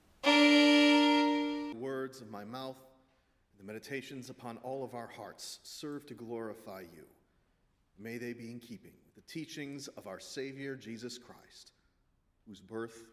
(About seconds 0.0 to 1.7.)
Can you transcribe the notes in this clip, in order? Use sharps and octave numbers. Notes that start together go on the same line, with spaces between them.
D4 A#4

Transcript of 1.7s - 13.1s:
words of my mouth and the meditations upon all of our hearts serve to glorify you. May they be in keeping with the teachings of our Savior Jesus Christ, whose birth